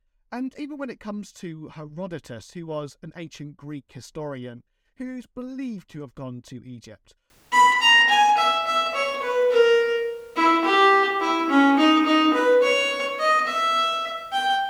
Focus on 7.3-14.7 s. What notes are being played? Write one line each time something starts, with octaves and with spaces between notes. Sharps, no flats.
B5
A#5
G#5
E5
E5
C#5
B4
A#4
E4
G4
E4
C#4
D#4
D#4
B4
C#5
D#5
E5
G5